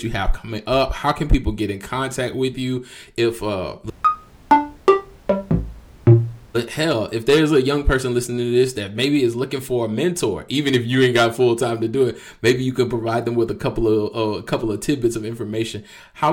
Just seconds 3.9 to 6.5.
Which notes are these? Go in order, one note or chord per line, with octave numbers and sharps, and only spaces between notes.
D#6
D4
G4
G3
A1
A#2